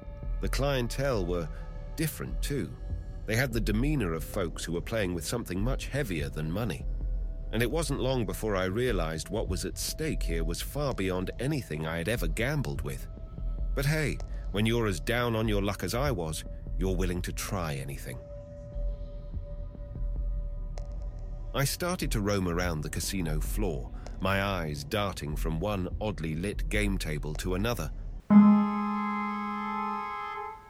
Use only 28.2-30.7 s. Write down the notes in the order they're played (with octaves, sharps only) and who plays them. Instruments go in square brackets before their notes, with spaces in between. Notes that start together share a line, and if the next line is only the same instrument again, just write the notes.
[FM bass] G#3 [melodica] G#4 A4 C6